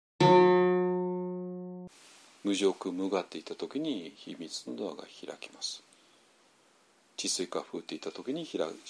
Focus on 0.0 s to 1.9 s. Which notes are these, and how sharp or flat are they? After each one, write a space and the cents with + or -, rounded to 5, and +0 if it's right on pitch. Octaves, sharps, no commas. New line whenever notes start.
F#3 -40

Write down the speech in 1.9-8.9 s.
無辱無我って言った時に秘密のドアが開きます。治水化風って言った時に秘